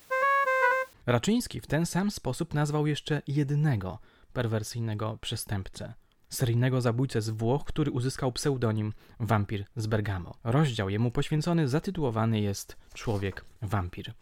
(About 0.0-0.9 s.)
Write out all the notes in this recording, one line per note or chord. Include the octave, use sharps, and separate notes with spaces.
C5
C#5
C5
B4
C5